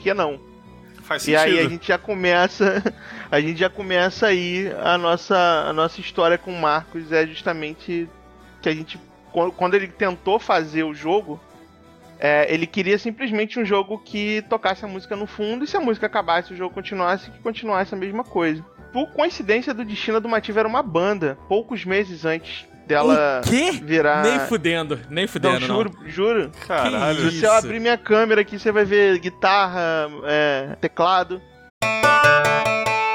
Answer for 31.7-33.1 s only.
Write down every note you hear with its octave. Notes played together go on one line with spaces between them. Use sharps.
A3
D4
D3
A3
A3
A3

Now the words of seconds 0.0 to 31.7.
que não? Faz E sentido. aí a gente já começa, a gente já começa aí a nossa, a nossa história com o Marcos é justamente que a gente quando ele tentou fazer o jogo, é, ele queria simplesmente um jogo que tocasse a música no fundo e se a música acabasse o jogo continuasse, que continuasse a mesma coisa. Por coincidência do destino do Mativa era uma banda, poucos meses antes dela O quê? virar. Nem fudendo, nem não, fudendo, não. juro, juro. Caralho. Se Isso. eu abrir minha câmera aqui, você vai ver guitarra, é, teclado.